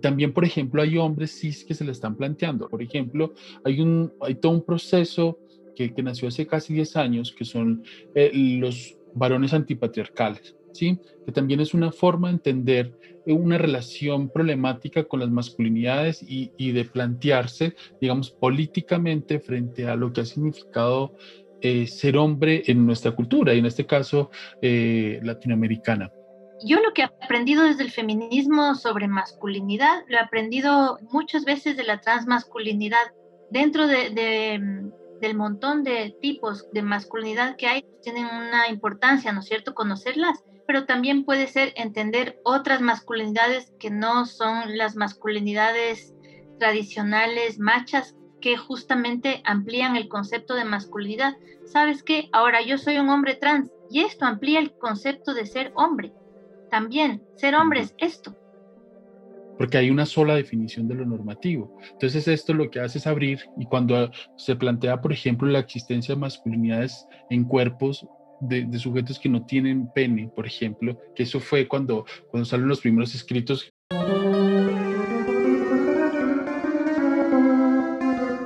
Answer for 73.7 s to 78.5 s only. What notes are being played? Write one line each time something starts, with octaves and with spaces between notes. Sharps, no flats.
F3 C#5
D#5
G3 D5
D#5
D5
D#5
B4
A4
G#4
G4
G#3
A#3
B3 G4
C4 F#4
B3
C4
C#4
D4
D#4
D4
C4
C#4
D4 F4
D4 D#4
D#4
C#4 E4
C4
C4 F4
B3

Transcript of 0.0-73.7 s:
también, por ejemplo, hay hombres cis que se le están planteando. Por ejemplo, hay, un, hay todo un proceso que, que nació hace casi 10 años que son eh, los varones antipatriarcales. ¿sí? que también es una forma de entender una relación problemática con las masculinidades y, de plantearse, digamos, políticamente frente a lo que ha significado eh, ser hombre en nuestra cultura y en este caso eh, latinoamericana. Yo lo que he aprendido desde el feminismo sobre masculinidad, lo he aprendido muchas veces de la transmasculinidad. Dentro de, del montón de tipos de masculinidad que hay, tienen una importancia, ¿no es cierto?, conocerlas pero también puede ser entender otras masculinidades que no son las masculinidades tradicionales machas que justamente amplían el concepto de masculinidad. ¿Sabes qué? Ahora yo soy un hombre trans y esto amplía el concepto de ser hombre. También, ser hombre es esto. Porque hay una sola definición de lo normativo. Entonces esto lo que hace es abrir y cuando se plantea, por ejemplo, la existencia de masculinidades en cuerpos, de, sujetos que no tienen pene, por ejemplo, que eso fue cuando, cuando salen los primeros escritos,